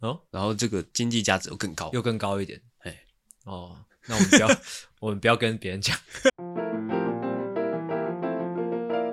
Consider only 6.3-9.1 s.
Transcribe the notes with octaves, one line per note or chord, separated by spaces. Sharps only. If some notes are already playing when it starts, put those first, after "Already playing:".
F3
A3 E4 A#4
A2
F3 C4 G4 A#4
A#2
G3 C4
G3
A#3 E4 A#4
E3
A#3 E4 G4 A#4
F3
A3 C4 E4
F3
A#3 F4
A#3
E4 A#4 D5 F5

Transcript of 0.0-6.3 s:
哦，然后这个经济价值又更高，又更高一点，哎，哦，那我们不要我们不要跟别人讲，